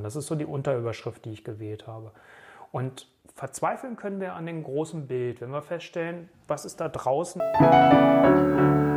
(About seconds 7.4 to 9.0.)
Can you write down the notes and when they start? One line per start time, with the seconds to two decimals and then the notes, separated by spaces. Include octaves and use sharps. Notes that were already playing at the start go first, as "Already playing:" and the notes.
Already playing: E5
7.54 A5
7.59 C#3 E3 B3 E4 G#5
7.72 F#5
7.81 E5
7.91 C#3 E3 B3 E4 D5
8.23 D2 D3 F#3 C#5
8.55 D2 D3 F#3